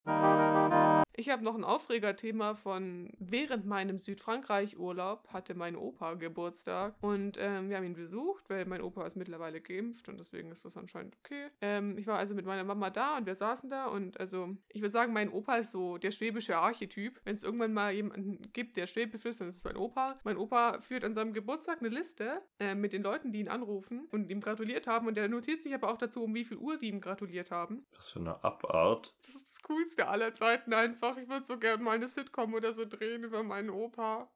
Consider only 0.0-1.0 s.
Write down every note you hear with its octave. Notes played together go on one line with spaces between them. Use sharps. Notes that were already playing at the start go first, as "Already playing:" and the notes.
D#3 G3 A#3 D#4 A#4
G4
A#4
G4
D#3 G3 A#3 D#4 F4